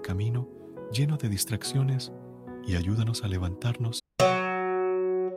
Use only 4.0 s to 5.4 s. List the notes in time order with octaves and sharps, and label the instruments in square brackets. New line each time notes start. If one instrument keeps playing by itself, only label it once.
[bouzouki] F#3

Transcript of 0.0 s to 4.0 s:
camino lleno de distracciones y ayúdanos a levantarnos